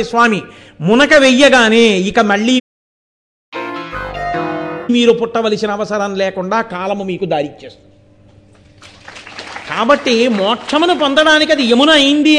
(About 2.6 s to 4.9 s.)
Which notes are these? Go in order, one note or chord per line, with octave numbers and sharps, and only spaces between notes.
A#2 D4 E4 F4 A#4 C5
E3 E6
G1 C5 D#6 F#6
D3 D#5 F5
G#1 D#2 E3 D#4 F4 B4